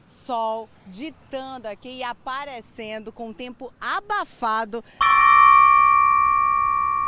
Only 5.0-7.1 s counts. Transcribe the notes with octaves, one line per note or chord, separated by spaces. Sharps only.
C#6 D6 E6 A6 A#6 D7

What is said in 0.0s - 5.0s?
sol ditando aqui e aparecendo com tempo abafado